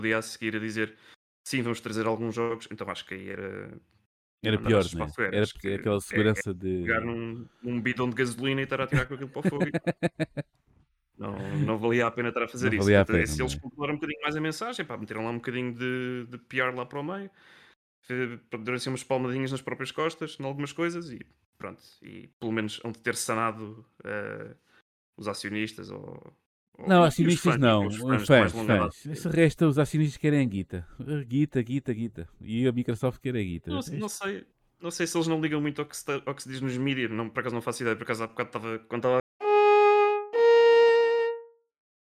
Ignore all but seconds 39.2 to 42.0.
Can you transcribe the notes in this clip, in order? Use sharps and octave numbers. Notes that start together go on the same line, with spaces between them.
G#4
A#4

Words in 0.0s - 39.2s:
dia a seguir a dizer sim, vamos trazer alguns jogos, então acho que aí era. Era mandar pior, né? espaçoeiras, Era que aquela é- segurança de. pegar num, num bidão de gasolina e estar a tirar com aquilo para o fogo. não, não valia a pena estar a fazer Não isso. valia a Portanto, pena, se eles não é? controlaram um bocadinho mais a mensagem, pá, meteram lá um bocadinho de, de PR lá para o meio, deram assim umas palmadinhas nas próprias costas, em algumas coisas, e pronto. E pelo menos hão de ter sanado eh, os acionistas Ou- Não, acionistas não. os fãs fãs. Esse resto, os acionistas querem guita. Guita, guita, guita. E a Microsoft quer a guita. Não, não sei, não sei se eles não ligam muito ao que se, ta- ao que se diz nos mídias, não, por acaso não faço ideia, por acaso há bocado estava, quando estava